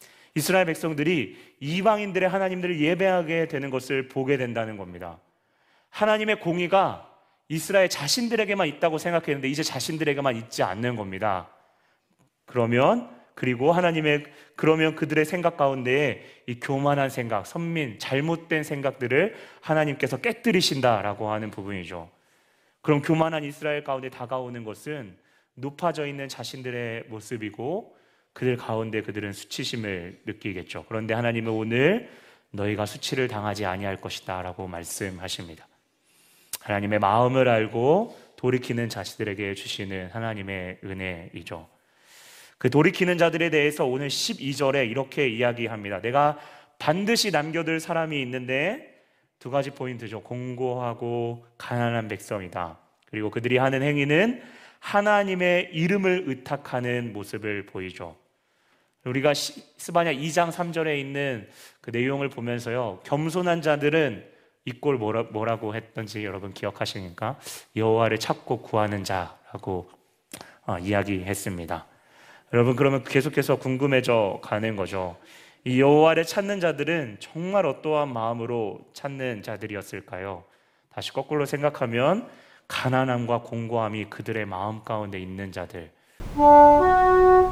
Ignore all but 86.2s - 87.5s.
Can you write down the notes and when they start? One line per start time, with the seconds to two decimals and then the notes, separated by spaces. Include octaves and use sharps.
86.37 D4
86.80 F#4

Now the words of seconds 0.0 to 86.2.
이스라엘 백성들이 이방인들의 하나님들을 예배하게 되는 것을 보게 된다는 겁니다. 하나님의 공의가 이스라엘 자신들에게만 있다고 생각했는데 이제 자신들에게만 있지 않는 겁니다. 그러면 그리고 하나님의 그러면 그들의 생각 가운데에 이 교만한 생각, 선민, 잘못된 생각들을 하나님께서 깨뜨리신다라고 하는 부분이죠. 그럼 교만한 이스라엘 가운데 다가오는 것은 높아져 있는 자신들의 모습이고 그들 가운데 그들은 수치심을 느끼겠죠. 그런데 하나님은 오늘 너희가 수치를 당하지 아니할 것이다라고 말씀하십니다. 하나님의 마음을 알고 돌이키는 자식들에게 주시는 하나님의 은혜이죠. 그 돌이키는 자들에 대해서 오늘 12절에 이렇게 이야기합니다. 내가 반드시 남겨둘 사람이 있는데 두 가지 포인트죠. 공고하고 가난한 백성이다. 그리고 그들이 하는 행위는 하나님의 이름을 의탁하는 모습을 보이죠. 우리가 스바냐 2장 3절에 있는 그 내용을 보면서요. 겸손한 자들은 이꼴 뭐라, 뭐라고 했던지 여러분 기억하시니까 여호와를 찾고 구하는 자라고 어, 이야기했습니다. 여러분 그러면 계속해서 궁금해져 가는 거죠. 이 여호와를 찾는 자들은 정말 어떠한 마음으로 찾는 자들이었을까요? 다시 거꾸로 생각하면 가난함과 공고함이 그들의 마음 가운데 있는 자들.